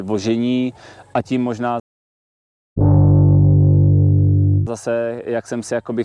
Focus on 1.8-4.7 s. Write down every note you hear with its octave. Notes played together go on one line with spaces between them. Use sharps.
G1 D3